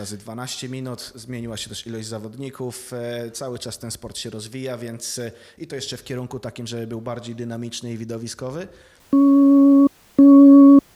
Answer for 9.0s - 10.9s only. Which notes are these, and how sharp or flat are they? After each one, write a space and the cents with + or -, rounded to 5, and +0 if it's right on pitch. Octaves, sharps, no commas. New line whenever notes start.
C#4 +5
C#4 +10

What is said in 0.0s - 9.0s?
razy 12 minut. Zmieniła się też ilość zawodników, e, cały czas ten sport się rozwija, więc e, i to jeszcze w kierunku takim, żeby był bardziej dynamiczny i widowiskowy.